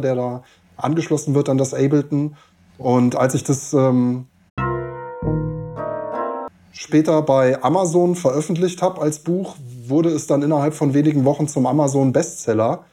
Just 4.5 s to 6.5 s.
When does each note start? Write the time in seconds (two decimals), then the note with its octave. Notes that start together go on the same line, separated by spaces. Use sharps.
4.58 C2 F4 A#4 B4 E5
5.22 A1 A#2 D#3
5.76 A3 D4 D#4
6.12 A#3 C4 E4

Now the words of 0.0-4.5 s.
der da angeschlossen wird an das Ableton. Und als ich das ähm,